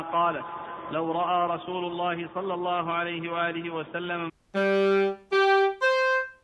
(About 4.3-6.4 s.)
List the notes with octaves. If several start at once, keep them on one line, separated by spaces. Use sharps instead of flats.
G3
G4
C5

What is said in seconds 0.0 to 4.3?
قالت لو رأى رسول الله صلى الله عليه وآله وسلم